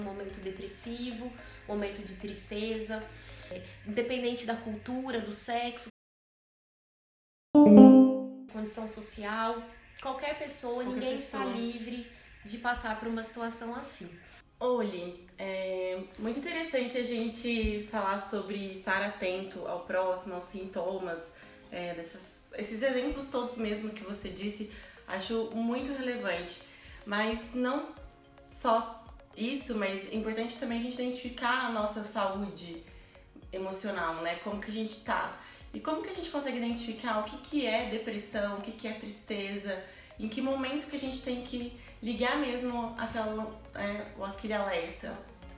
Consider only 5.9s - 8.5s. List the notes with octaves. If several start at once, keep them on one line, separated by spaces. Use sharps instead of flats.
D4
G#3
C4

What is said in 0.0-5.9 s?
momento depressivo, momento de tristeza, independente da cultura, do sexo,